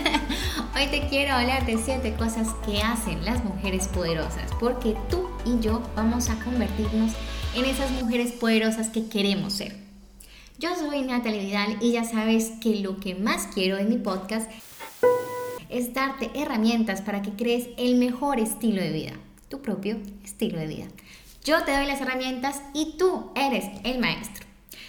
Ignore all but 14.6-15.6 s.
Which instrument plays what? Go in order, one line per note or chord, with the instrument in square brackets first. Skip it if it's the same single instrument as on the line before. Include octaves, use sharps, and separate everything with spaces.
[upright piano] B4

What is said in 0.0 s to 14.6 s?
Hoy te quiero hablar de siete cosas que hacen las mujeres poderosas, porque tú y yo vamos a convertirnos en esas mujeres poderosas que queremos ser. Yo soy Natalie Vidal y ya sabes que lo que más quiero en mi podcast